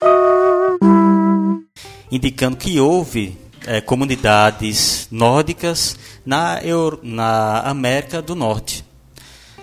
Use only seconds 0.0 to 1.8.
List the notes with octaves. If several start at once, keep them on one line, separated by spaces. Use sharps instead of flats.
F#4 D#5 E5 D#6
G3 E4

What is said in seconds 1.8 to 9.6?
indicando que houve é, comunidades nórdicas na, Euro, na América do Norte.